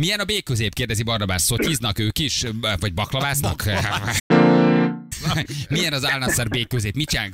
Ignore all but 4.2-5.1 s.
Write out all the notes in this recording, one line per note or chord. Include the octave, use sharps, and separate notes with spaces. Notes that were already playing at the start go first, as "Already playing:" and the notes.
D3 F3 A#3 C4 D4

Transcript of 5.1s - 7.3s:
Milyen az Álnasszar B közép? Mit csinálnak?